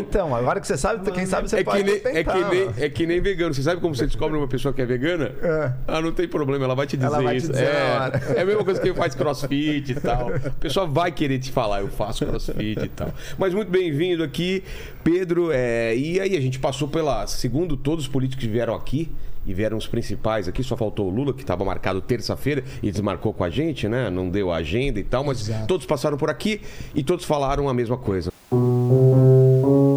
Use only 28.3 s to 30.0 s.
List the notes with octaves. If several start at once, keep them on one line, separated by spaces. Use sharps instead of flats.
B2
C3
C3
C#3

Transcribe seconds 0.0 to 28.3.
Então, agora que você sabe, quem sabe você É que, pode nem, é, tentar, que nem, é que nem vegano. Você sabe como você descobre uma pessoa que é vegana? É. Ah, não tem problema, ela vai te dizer Ela vai te isso. dizer na é, hora. é a mesma coisa que faz crossfit e tal. A pessoa vai querer te falar, eu faço crossfit e tal. Mas muito bem-vindo aqui, Pedro. é, e aí, a gente passou pela. Segundo todos os políticos que vieram aqui, e vieram os principais aqui, só faltou o Lula, que estava marcado terça-feira e desmarcou com a gente, né? Não deu a agenda e tal, mas Exato. todos passaram por aqui e todos falaram a mesma coisa.